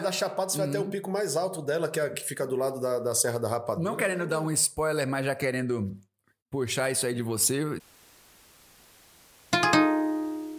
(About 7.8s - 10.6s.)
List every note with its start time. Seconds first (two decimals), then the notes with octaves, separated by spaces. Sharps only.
9.53 F4
9.63 G#4
9.73 D#4